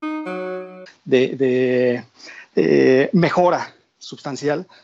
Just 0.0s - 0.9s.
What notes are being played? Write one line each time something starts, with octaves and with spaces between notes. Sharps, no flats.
D#4
F#3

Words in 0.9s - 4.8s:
de, de mejora sustancial